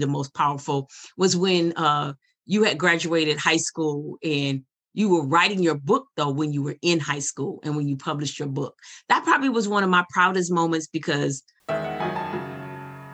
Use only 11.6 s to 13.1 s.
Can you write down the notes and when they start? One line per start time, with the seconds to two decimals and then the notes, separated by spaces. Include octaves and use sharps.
11.69 E2 D#3 G#3 E5
11.84 F#5
12.00 F#2 D#3 F#3 G#5
12.16 A5
12.33 C#3 F#3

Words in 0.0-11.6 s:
the most powerful was when uh you had graduated high school and you were writing your book though when you were in high school and when you published your book. That probably was one of my proudest moments because